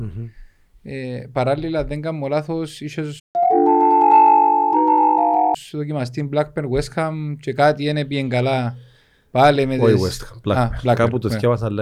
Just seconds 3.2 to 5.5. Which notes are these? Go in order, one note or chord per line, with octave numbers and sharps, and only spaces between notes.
F5
F#5
D4 F4 A4 G5
A5
A5
A5
G#5
A5
G#5
D#4 F#4 B4 A#5
A5
G#5
A5
F5
F#5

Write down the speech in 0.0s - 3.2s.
Mm-hmm. Ε, παράλληλα, δεν κάνω λάθος, ίσω